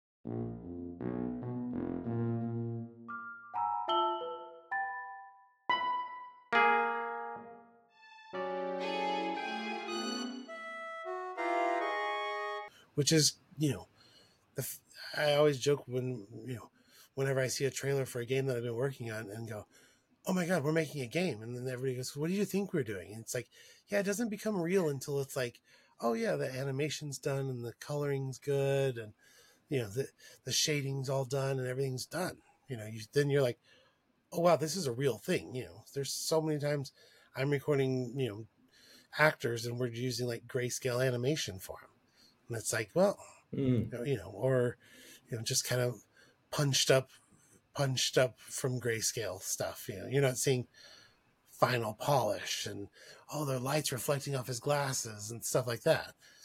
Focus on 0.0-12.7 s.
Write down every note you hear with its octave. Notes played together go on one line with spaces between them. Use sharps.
A#1
F2
B1
B2
F1
A#2
A#2
D6 F6
F#5 G#5 A#5 B5 E6
F4 E5 A5 E6 F#7 G7
B4
G5 B5 A6
B5
A#3 G#4
A5
F#3 C#4 G4 D5
E4 G#4 A4
A3 F4 G4 G#4 G5 G#5
A3 B3 C#4 D#6 F#6
E5
F#4
E4 F4 G4 B4 F5 A#5
G#4 D#5 C#6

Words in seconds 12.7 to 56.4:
which is you know the I always joke when you know whenever I see a trailer for a game that I've been working on and go oh my god we're making a game and then everybody goes what do you think we're doing and it's like yeah it doesn't become real until it's like oh yeah the animation's done and the coloring's good and you know the the shading's all done and everything's done you know you then you're like oh wow this is a real thing you know there's so many times I'm recording you know actors and we're using like grayscale animation for them. And it's like, well, mm. you know, or, you know, just kind of punched up, punched up from grayscale stuff. You know, you're not seeing final polish and, oh, the lights reflecting off his glasses and stuff like that.